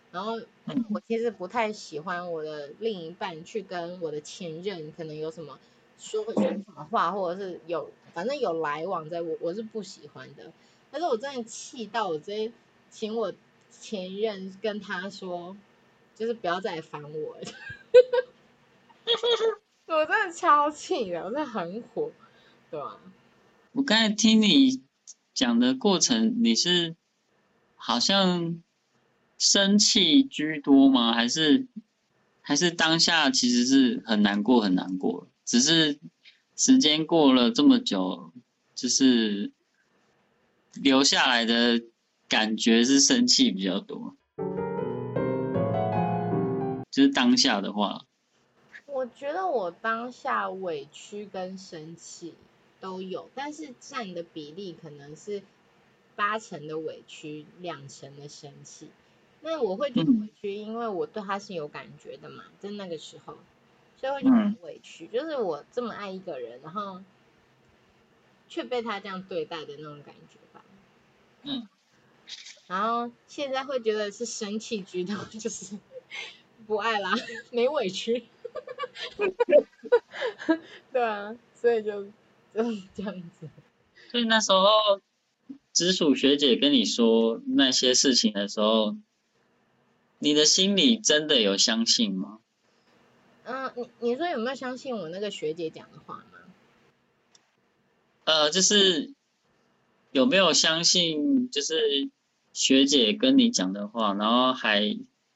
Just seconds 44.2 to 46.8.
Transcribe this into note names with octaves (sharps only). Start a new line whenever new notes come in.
D3 F#3 G4 A4
G#4 A#4
B2 G#3 A4 B4
C3 D#3 G3 A#4 C5
A2 F3 G#3 B4 C#5
E5 F#5
A#2 F3 G#3 F#5 G#5
C3 D#3 G3
G5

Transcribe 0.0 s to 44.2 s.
然后我其实不太喜欢我的另一半去跟我的前任可能有什么说说什么话，或者是有反正有来往在，我我是不喜欢的。但是我真的气到我直接请我前任跟他说，就是不要再烦我。我真的超气的，我真的很火，对吧？我刚才听你讲的过程，你是好像。生气居多吗？还是还是当下其实是很难过很难过，只是时间过了这么久，就是留下来的感觉是生气比较多。